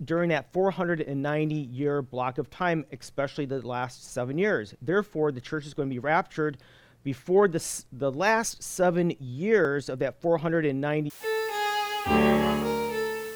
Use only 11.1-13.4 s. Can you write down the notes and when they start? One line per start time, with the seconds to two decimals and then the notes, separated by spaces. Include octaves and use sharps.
11.22 A4
11.50 G#4
12.06 D2 D3 F#3 G4
12.35 G#4
12.63 A#4
12.92 A4